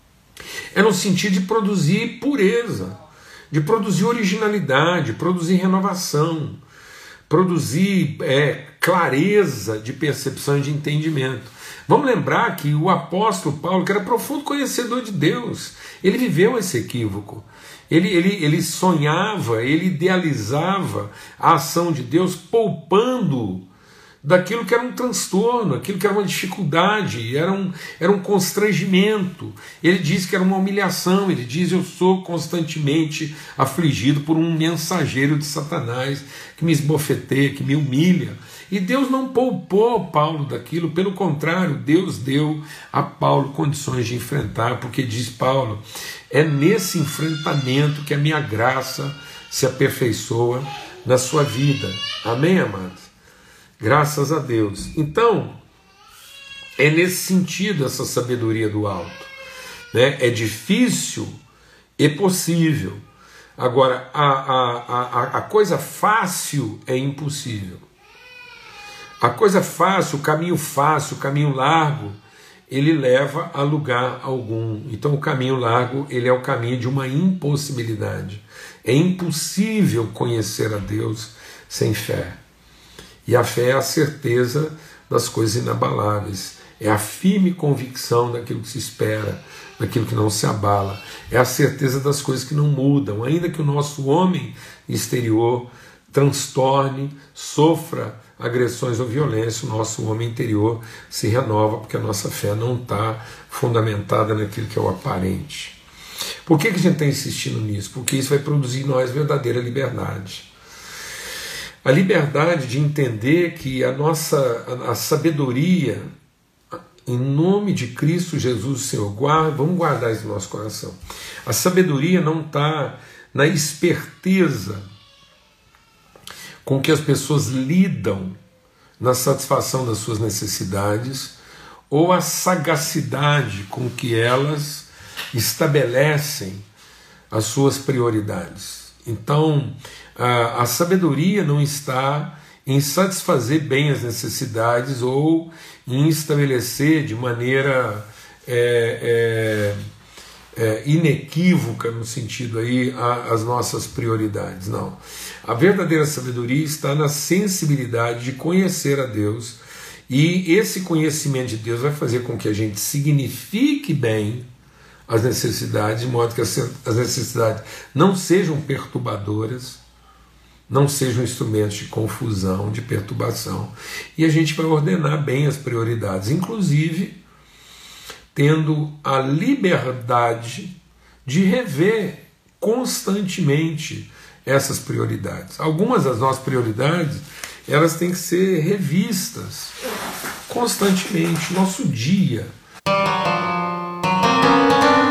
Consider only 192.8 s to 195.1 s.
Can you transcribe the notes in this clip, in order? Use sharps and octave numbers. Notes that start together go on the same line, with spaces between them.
G3
F#3
F3
F#3
A#3 C4
B3 C#4
C#4
C4 D4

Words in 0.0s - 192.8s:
é no sentido de produzir pureza, de produzir originalidade, produzir renovação, produzir é, clareza de percepção e de entendimento. Vamos lembrar que o apóstolo Paulo, que era profundo conhecedor de Deus, ele viveu esse equívoco. Ele, ele, ele sonhava, ele idealizava a ação de Deus poupando daquilo que era um transtorno, aquilo que era uma dificuldade, era um, era um constrangimento. Ele diz que era uma humilhação, ele diz: Eu sou constantemente afligido por um mensageiro de Satanás que me esbofeteia, que me humilha. E Deus não poupou Paulo daquilo, pelo contrário, Deus deu a Paulo condições de enfrentar, porque diz Paulo: é nesse enfrentamento que a minha graça se aperfeiçoa na sua vida. Amém, amados? Graças a Deus. Então, é nesse sentido essa sabedoria do alto. Né? É difícil e possível. Agora, a, a, a, a coisa fácil é impossível. A coisa fácil, o caminho fácil, o caminho largo, ele leva a lugar algum. Então, o caminho largo ele é o caminho de uma impossibilidade. É impossível conhecer a Deus sem fé. E a fé é a certeza das coisas inabaláveis, é a firme convicção daquilo que se espera, daquilo que não se abala, é a certeza das coisas que não mudam, ainda que o nosso homem exterior transtorne, sofra agressões ou violência, o nosso homem interior se renova porque a nossa fé não está fundamentada naquilo que é o aparente. Por que, que a gente está insistindo nisso? Porque isso vai produzir em nós verdadeira liberdade. A liberdade de entender que a nossa a, sabedoria, em nome de Cristo Jesus, Senhor, guarda, vamos guardar isso no nosso coração. A sabedoria não está na esperteza com que as pessoas lidam na satisfação das suas necessidades ou a sagacidade com que elas estabelecem as suas prioridades. Então, a, sabedoria não está em satisfazer bem as necessidades ou em estabelecer de maneira é, é, é, inequívoca, no sentido aí, a, as nossas prioridades. Não. A verdadeira sabedoria está na sensibilidade de conhecer a Deus, e esse conhecimento de Deus vai fazer com que a gente signifique bem as necessidades, de modo que as necessidades não sejam perturbadoras não sejam instrumentos de confusão, de perturbação. E a gente vai ordenar bem as prioridades, inclusive tendo a liberdade de rever constantemente essas prioridades. Algumas das nossas prioridades, elas têm que ser revistas constantemente, nosso dia,